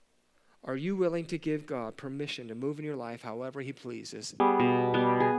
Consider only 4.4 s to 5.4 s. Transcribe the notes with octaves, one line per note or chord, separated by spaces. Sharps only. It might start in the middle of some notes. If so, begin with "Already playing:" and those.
Already playing: G3 B3 G#4
B2
G3 B3
G#4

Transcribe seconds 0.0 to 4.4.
are you willing to give God permission to move in your life however He pleases?